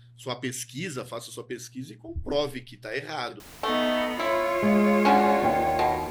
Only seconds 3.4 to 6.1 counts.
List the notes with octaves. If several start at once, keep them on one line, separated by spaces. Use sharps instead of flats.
A3 B3 D#4
E4 F4 C#5
G#3
C#4 D4 F#4
D#2 G5
B2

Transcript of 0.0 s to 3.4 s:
Sua pesquisa, faça sua pesquisa e comprove que está errado.